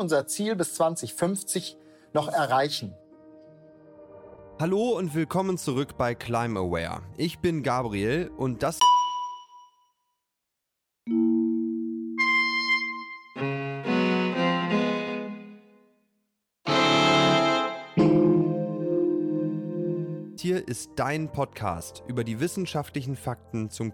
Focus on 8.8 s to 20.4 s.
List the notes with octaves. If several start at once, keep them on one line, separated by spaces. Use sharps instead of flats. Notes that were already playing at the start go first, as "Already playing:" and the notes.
B5
A#3 E4
C6
C#3
F#3 G#3 B3
F3 C4
G#3 B3
D3 F#3 C4 E4 G#4 A4 C5
D#3 E3 G#3 D#4 F4 C5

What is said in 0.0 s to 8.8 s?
unser Ziel bis 2050 noch erreichen. Hallo und willkommen zurück bei Climb Aware. Ich bin Gabriel und das